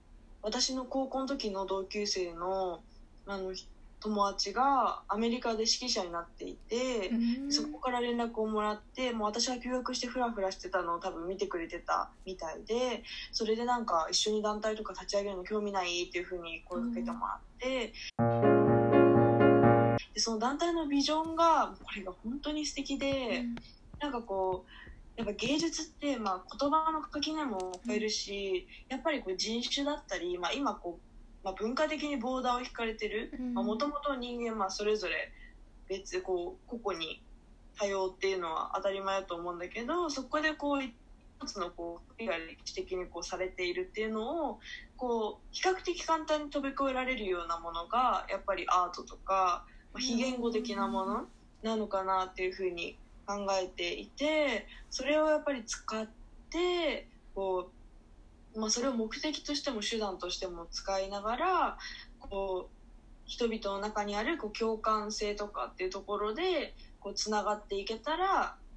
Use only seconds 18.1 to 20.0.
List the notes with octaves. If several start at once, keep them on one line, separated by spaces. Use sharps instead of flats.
A#2
G#3 C#4 F4
A#2
G#3 C#4 F4
A#2
G#3 C#4 F4
A#2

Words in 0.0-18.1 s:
私の高校の時の同級生のあの友達がアメリカで指揮者になっていて。うんそこから連絡をもらってもう私が休学してフラフラしてたのを多分見てくれてたみたいでそれでなんか一緒に団体とか立ち上げるの興味ないっていうふうに声かけてもらって、